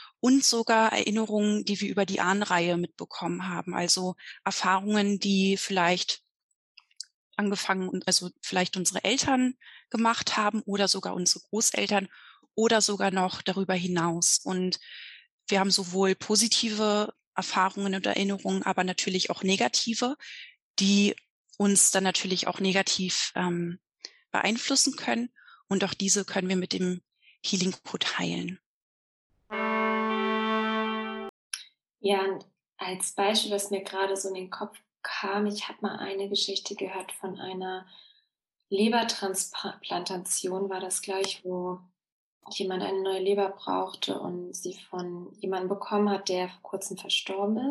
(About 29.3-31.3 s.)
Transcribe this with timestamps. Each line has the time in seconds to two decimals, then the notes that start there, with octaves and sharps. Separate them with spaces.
29.53 G3 A3
30.10 G4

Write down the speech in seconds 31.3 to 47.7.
Ja, und als Beispiel, was mir gerade so in den Kopf kam, ich habe mal eine Geschichte gehört von einer Lebertransplantation, war das gleich, wo jemand eine neue Leber brauchte und sie von jemandem bekommen hat, der vor kurzem verstorben